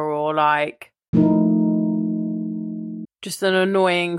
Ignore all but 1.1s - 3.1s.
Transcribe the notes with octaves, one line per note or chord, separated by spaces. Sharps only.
F3 A3 D#4 E4 A#4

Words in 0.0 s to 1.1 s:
or like